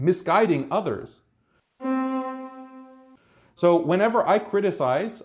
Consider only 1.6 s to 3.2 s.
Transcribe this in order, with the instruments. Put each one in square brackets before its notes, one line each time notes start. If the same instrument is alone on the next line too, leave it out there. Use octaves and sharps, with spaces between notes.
[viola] C4